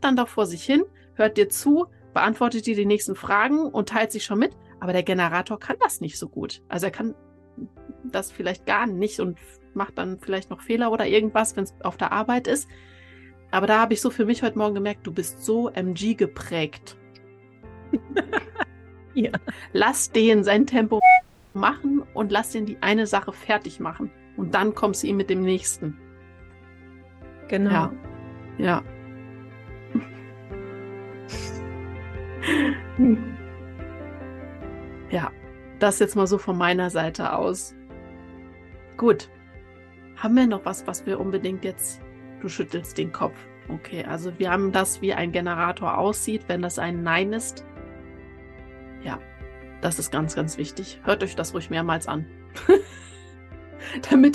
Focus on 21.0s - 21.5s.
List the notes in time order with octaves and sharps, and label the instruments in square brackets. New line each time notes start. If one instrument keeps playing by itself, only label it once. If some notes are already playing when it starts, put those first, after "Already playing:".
[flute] F#5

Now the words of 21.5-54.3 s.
machen und lass den die eine Sache fertig machen. Und dann kommst du ihm mit dem nächsten. Genau. Ja. ja. ja, das jetzt mal so von meiner Seite aus. Gut. Haben wir noch was, was wir unbedingt jetzt. Du schüttelst den Kopf. Okay, also wir haben das, wie ein Generator aussieht, wenn das ein Nein ist. Ja, das ist ganz, ganz wichtig. Hört euch das ruhig mehrmals an. Damit